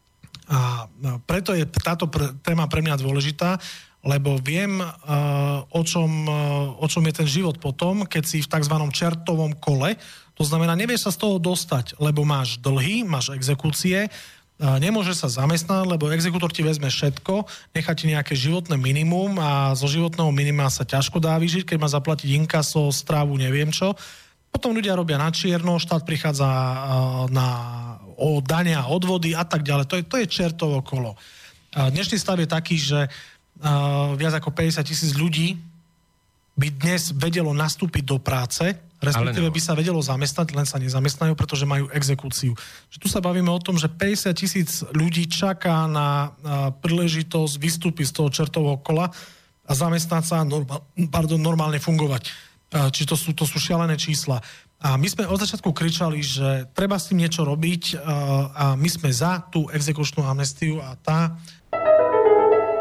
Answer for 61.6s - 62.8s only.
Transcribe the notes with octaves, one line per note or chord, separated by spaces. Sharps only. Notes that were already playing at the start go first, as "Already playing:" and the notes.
E5
D#5
B4
A4
G#4
A4
E5